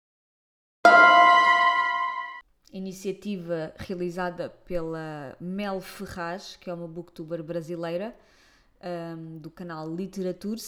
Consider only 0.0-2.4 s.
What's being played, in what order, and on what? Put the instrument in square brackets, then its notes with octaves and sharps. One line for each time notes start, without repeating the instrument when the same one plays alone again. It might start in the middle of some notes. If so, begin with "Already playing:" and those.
[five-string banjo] F5 [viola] B5 C6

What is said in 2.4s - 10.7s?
iniciativa realizada pela Mel Ferraz, que é uma booktuber brasileira um, do canal